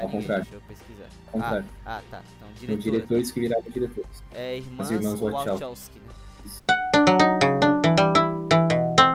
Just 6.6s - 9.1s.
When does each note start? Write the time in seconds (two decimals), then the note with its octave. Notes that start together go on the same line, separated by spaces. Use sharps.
6.69 F#5
6.94 D4
7.07 F#3
7.19 D#4
7.41 C#3
7.62 D4
7.84 E3
7.97 G3
8.15 E4
8.51 E3
8.70 B2
8.98 C4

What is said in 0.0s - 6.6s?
Ao ninguém, contrário. deixa eu pesquisar. Ah, ah, tá. Então, São diretoras. diretores que viraram diretores. É irmãs, irmãs Wachowski. Wachowski, né?